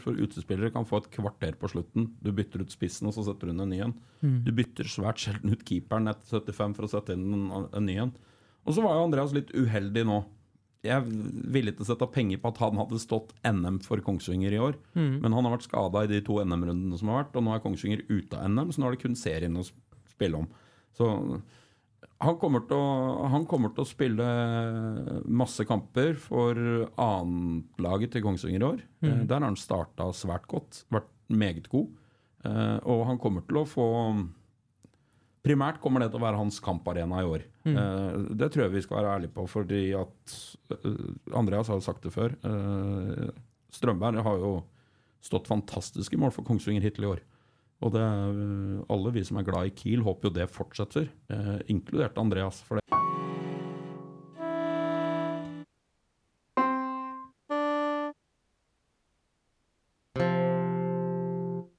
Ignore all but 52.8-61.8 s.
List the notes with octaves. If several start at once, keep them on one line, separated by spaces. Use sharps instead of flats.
C#3 E3 F#3 C#6
E3 D4 E4
C4 C6
D4
C3 F3